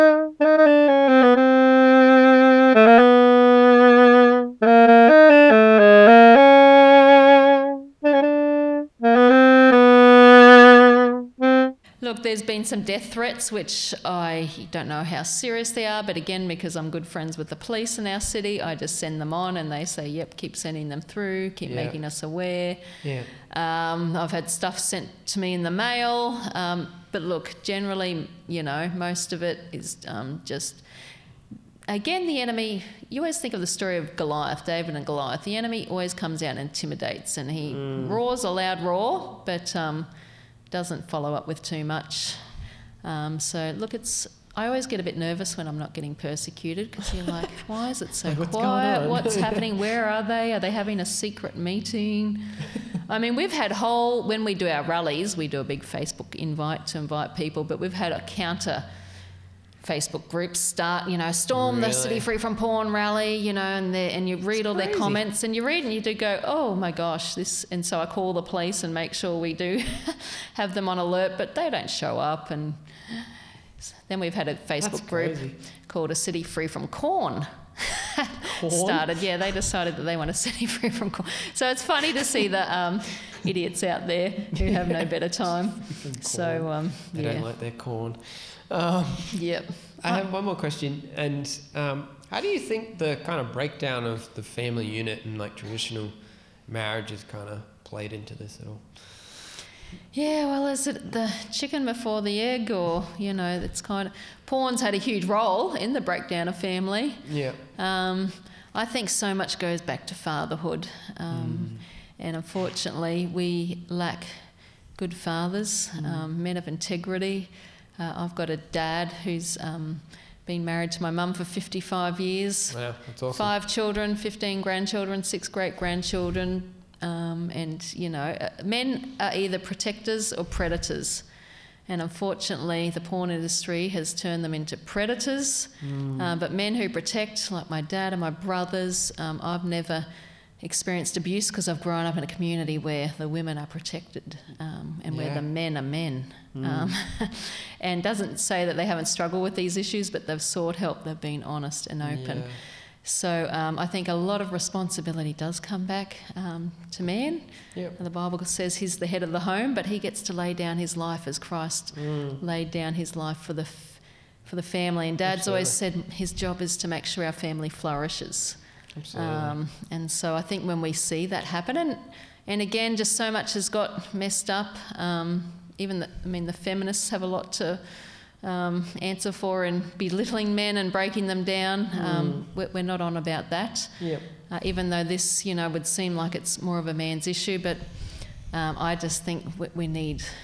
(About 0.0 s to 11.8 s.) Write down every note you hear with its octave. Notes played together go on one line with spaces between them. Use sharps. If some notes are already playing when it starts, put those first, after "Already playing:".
Already playing: D#4
D4
D#4
D#4
D4
C#4
C4
B3
C4
A3
A#3
B3
A3
A#3
A#3
D#4
D4
A3
G#3
A#3
C#4
D4
C#4
D4
A#3
B3
C4
B3
C4